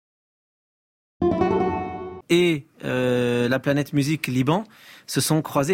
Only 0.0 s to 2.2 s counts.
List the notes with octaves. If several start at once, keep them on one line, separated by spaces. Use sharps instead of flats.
F4
E4
F#4
A4
F#4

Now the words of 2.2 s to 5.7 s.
et euh, la planète musique Liban se sont croisés.